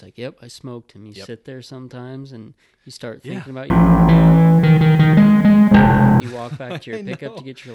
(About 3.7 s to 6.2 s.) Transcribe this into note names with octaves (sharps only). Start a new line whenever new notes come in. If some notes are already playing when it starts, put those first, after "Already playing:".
Already playing: A1 A2 F3
E3
D#3
D#3
D#3
G#3
G#3
F1 E2 B2 G#3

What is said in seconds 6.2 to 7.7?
You walk back to your pickup know. to get your